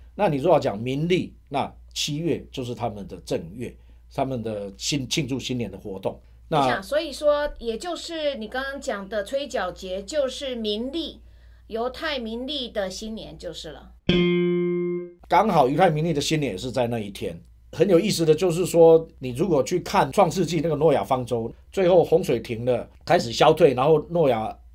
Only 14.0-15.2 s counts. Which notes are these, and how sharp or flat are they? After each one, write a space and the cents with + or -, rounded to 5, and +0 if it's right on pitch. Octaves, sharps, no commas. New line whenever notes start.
F3 +10